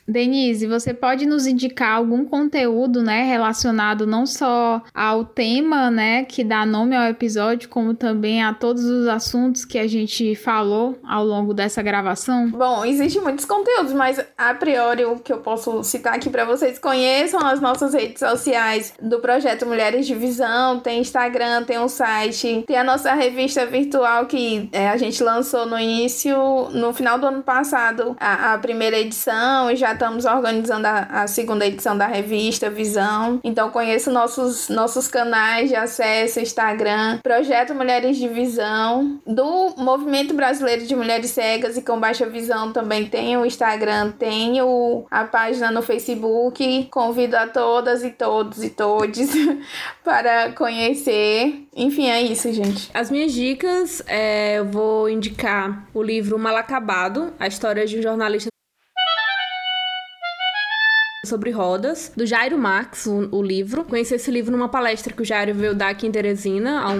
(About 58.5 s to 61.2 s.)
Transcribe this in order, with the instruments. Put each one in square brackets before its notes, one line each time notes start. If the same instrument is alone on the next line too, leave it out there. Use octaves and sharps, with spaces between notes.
[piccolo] F#5
E5
A5
G5
F#5
F#5
F5
F#5
G#5
A5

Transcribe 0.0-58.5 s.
Denise, você pode nos indicar algum conteúdo, né, relacionado não só ao tema, né, que dá nome ao episódio, como também a todos os assuntos que a gente falou ao longo dessa gravação? Bom, existem muitos conteúdos, mas a priori o que eu posso citar aqui para vocês conheçam as nossas redes sociais do projeto Mulheres de Visão, tem Instagram, tem um site, tem a nossa revista virtual que é, a gente lançou no início, no final do ano passado, a, a primeira edição e já estamos organizando a, a, segunda edição da revista Visão. Então conheço nossos, nossos canais de acesso, Instagram, Projeto Mulheres de Visão, do Movimento Brasileiro de Mulheres Cegas e com Baixa Visão também tem o Instagram, tem o, a página no Facebook. Convido a todas e todos e todes para conhecer. Enfim, é isso, gente. As minhas dicas, é, eu vou indicar o livro Malacabado, a história de um jornalista